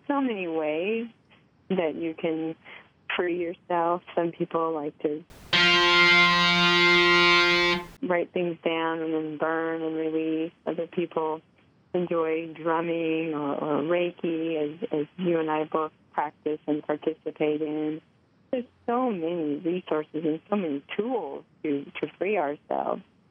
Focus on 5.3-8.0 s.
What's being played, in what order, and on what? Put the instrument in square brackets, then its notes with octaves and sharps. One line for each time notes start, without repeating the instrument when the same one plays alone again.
[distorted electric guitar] F3 F4